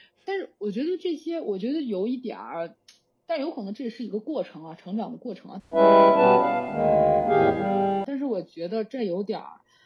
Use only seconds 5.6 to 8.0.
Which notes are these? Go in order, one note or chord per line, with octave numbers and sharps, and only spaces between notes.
G3 G#3 C#4 E4 B4 E5
B2 G3 B3 C#4 B4 A5
F5
D2 D#3 G#3 A#3
E2 A2 D#3 G4 G#4 F5
G3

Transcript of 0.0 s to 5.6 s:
但是我觉得这些，我觉得有一点儿，但有可能这是一个过程啊，成长的过程啊。